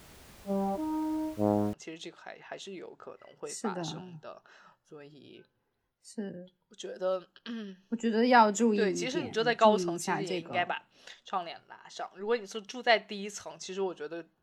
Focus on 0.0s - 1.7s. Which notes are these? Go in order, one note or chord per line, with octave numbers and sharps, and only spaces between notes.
G3
D#4
G#2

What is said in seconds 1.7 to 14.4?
其实这个还还是有可能会发生的。所以是，我觉得，嗯，我觉得要注意。对，其实你住在高层，其实也应该把窗帘拉上。如果你是住在第一层，其实我觉得